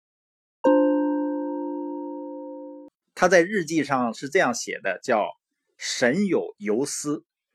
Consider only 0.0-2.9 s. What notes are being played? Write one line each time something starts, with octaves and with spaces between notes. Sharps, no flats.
D4 F4 C5 A#5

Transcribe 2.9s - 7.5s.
他在日记上是这样写的：“叫神有游思。”